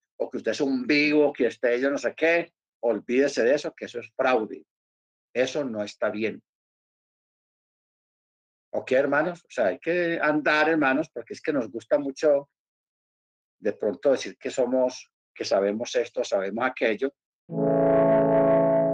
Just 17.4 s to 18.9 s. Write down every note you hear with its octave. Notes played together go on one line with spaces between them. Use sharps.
C#3 E3 A3